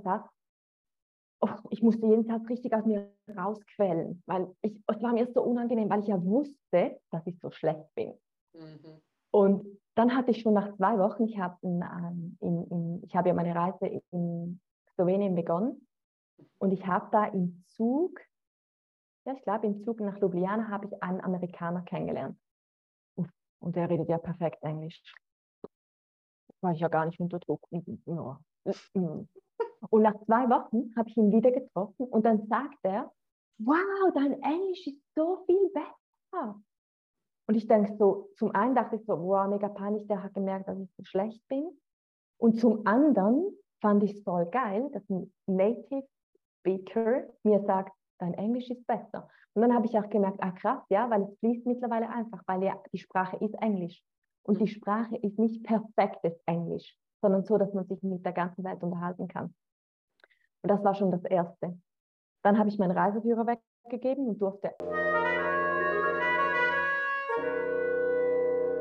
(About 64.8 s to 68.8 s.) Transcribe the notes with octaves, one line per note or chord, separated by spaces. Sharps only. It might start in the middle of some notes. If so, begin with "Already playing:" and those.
Already playing: F2 D#3
D#5
A#4
B4
C#5
F4
F#4
G#4
A#4
C#5
B4
C#5
B4
C#5
A#4
F#2 D#3 B4